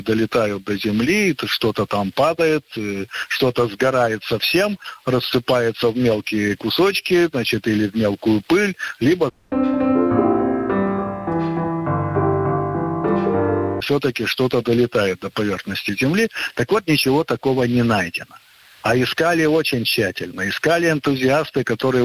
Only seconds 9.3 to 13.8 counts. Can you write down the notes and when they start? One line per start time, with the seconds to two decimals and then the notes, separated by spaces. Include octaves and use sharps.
9.52 C4 D4
9.73 D4
9.80 C4
9.95 F4 A4
10.11 A#1
10.17 E4 G4
10.39 C4
10.69 G3
10.98 G3
11.27 E3
11.57 E3
11.86 G1
12.15 G1 E4 G4
12.45 G1
12.74 E3
13.03 G3 F4 A4
13.26 G4 A#4
13.33 G2
13.48 F4 A4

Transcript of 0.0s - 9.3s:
долетают до Земли, что-то там падает, э, что-то сгорает совсем, рассыпается в мелкие кусочки, значит, или в мелкую пыль, либо